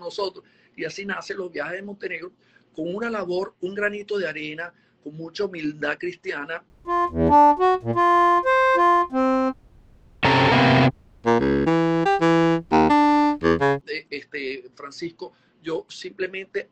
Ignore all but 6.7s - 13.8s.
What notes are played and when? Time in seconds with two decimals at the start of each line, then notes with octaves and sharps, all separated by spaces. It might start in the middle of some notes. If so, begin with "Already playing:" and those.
6.87 F4
7.09 E2
7.29 D4
7.59 F#4
7.83 A#2
7.96 F4
8.45 C5
8.76 F4
9.12 C4
10.24 C3 C#4 A4 A#5
10.51 C3 A#3 B3
11.26 A#2
11.40 C#2
11.66 E3
12.05 G4
12.21 E3
12.72 D#2
12.89 D4
13.43 E2
13.61 C#3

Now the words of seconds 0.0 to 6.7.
nosotros. Y así nacen los viajes de Montenegro, con una labor, un granito de arena, con mucha humildad cristiana,